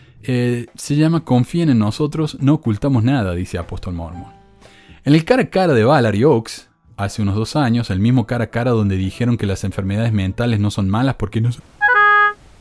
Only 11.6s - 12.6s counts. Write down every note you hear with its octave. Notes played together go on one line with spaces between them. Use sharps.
G#5
B4
G#4